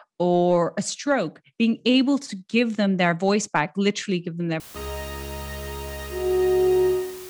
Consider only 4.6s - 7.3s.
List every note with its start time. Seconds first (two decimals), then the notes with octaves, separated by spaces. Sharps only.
4.75 C#2 D#5 A#5
6.12 F#4